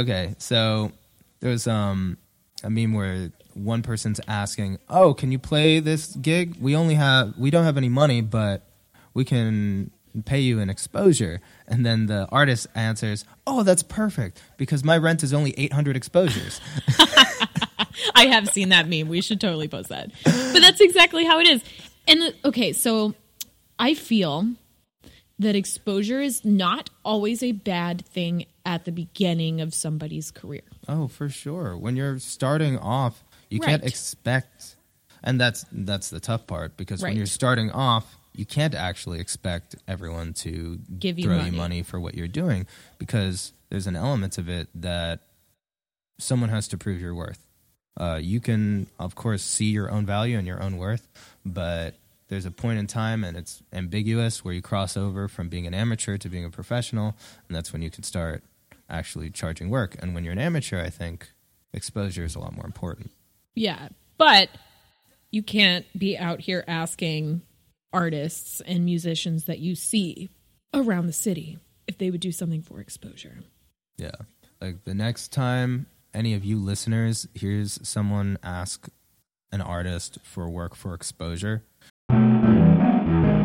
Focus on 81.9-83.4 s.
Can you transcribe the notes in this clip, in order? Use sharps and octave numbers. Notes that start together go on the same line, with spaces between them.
B2 A3
E1 G2 A#2 A3
F2 E3 G3
F#3 G#3 A#3 B3
E2
B1 D#3 G#3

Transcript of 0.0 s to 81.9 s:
Okay, so there was um a meme where one person's asking, "Oh, can you play this gig? We only have we don't have any money, but we can pay you an exposure." And then the artist answers, "Oh, that's perfect because my rent is only 800 exposures." I have seen that meme. We should totally post that. But that's exactly how it is. And okay, so I feel that exposure is not always a bad thing at the beginning of somebody's career. oh, for sure. When you're starting off, you can't expect and that's that's the tough part because when you're starting off, you can't actually expect everyone to Give you throw money. you money for what you're doing because there's an element of it that someone has to prove your worth. Uh, you can, of course, see your own value and your own worth, but there's a point in time and it's ambiguous where you cross over from being an amateur to being a professional, and that's when you can start actually charging work. And when you're an amateur, I think exposure is a lot more important. Yeah. But you can't be out here asking artists and musicians that you see around the city if they would do something for exposure. Yeah. Like the next time any of you listeners hears someone ask an artist for work for exposure,